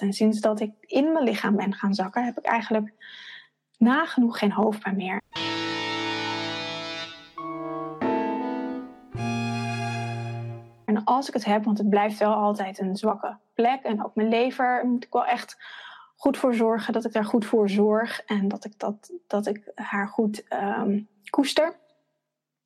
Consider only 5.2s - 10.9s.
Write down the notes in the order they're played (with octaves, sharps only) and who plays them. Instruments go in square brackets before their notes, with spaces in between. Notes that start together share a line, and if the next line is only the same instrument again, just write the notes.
[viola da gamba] A2 D4 A4 [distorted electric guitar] E3 [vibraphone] E4 [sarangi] A#5
[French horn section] D#3 E4 [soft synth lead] C#6
[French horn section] G#3 E4 [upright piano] A3 F#4 A#4 [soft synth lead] C4
[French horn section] G3 B3 E4
[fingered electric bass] A#2 A#3 [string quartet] G4 F5 G#5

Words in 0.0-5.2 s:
En sinds dat ik in mijn lichaam ben gaan zakken, heb ik eigenlijk nagenoeg geen hoofdpijn meer.